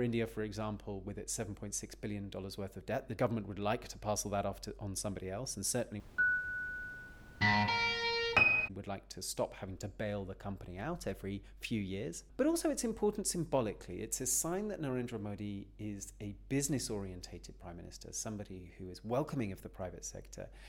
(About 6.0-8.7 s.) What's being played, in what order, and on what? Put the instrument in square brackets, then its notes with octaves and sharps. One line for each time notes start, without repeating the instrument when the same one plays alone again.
[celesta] F#6
[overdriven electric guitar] G#2 [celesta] B6
[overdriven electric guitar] A#4
[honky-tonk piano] D#7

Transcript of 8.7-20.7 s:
would like to stop having to bail the company out every few years. But also, it's important symbolically. It's a sign that Narendra Modi is a business orientated prime minister, somebody who is welcoming of the private sector